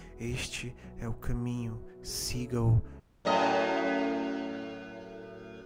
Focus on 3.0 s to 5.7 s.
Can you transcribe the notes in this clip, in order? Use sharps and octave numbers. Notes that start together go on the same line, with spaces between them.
F#2 A2 D#5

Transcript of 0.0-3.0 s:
Este é o caminho, siga-o,